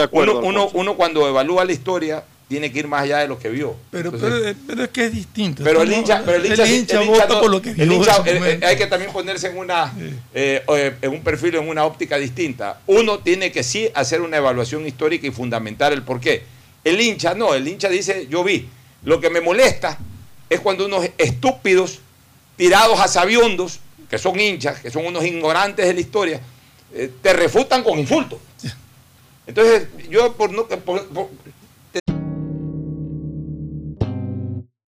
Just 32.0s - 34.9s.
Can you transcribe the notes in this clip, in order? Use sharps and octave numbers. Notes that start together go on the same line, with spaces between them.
D1 D#3 F#3 C#4
G2 B2 C4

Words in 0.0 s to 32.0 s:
de acuerdo, Uno, uno, cuando evalúa la historia tiene que ir más allá de lo que vio. Pero, Entonces, pero, pero es que es distinto. pero el hincha, pero el hincha, el hincha el hincha vota no- por lo que vio. el hincha, eh, eh, hay que también ponerse en una eh, eh, en un perfil, en una óptica distinta. Uno tiene que sí hacer una evaluación histórica y fundamentar el por qué. El hincha no, el hincha dice, yo vi. Lo que me molesta es cuando unos estúpidos, tirados a sabiondos, que son hinchas, que son unos ignorantes de la historia, eh, te refutan con insultos. Entonces, yo por no, por- por- te